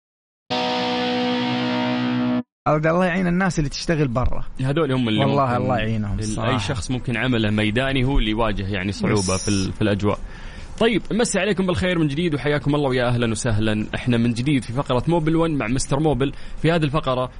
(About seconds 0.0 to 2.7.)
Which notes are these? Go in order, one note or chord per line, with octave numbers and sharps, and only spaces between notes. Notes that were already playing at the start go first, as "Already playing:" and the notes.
B3 D#4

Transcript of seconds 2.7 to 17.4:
الله يعين الناس اللي تشتغل برا. هذول هم اللي والله الله يعينهم أي شخص ممكن عمله ميداني هو اللي يواجه يعني صعوبة في, في الأجواء. طيب مسي عليكم بالخير من جديد وحياكم الله ويا أهلا وسهلا. إحنا من جديد في فقرة موبل 1 مع مستر موبل في هذه الفقرة.